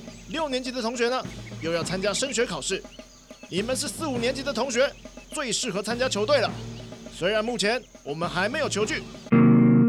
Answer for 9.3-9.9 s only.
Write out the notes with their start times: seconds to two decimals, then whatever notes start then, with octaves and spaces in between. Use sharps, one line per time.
9.32 C3 D#3 F#3 A#3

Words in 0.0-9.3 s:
六年级的同学呢又要参加升学考试。你们是四五年级的同学，最适合参加球队了。虽然目前我们还没有球具，